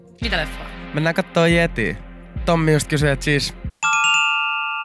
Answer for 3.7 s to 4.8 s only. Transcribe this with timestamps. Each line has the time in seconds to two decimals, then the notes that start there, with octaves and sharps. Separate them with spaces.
3.83 A5 D6 F6 E7
3.93 D#7
4.04 F7
4.14 E7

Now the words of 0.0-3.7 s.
Mitä leffaa? Mennään kattoo Yeti. Tommi just kysyi, että siis